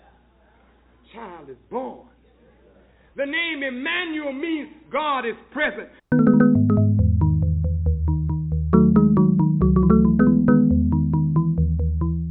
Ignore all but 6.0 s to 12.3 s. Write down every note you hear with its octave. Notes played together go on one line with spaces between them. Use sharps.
D#3 B3
A3
G#3 B3
D#3
G#3 B3
G#2
G#3
G#2
E2
D#3
E2
E2
D#2
D#3
D#3
D#2
D#3 F#3 A3
D#3 G#3
D#3 F#3
D#3
C#2 F#3
F#3
E3
F#3 A3
E3
G#3 B3
E3
D#3 G#3 B3
E2
D#3
D#3
E3
D#2
D#2
E3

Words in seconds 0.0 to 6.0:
child is born. The name Emmanuel means God is present.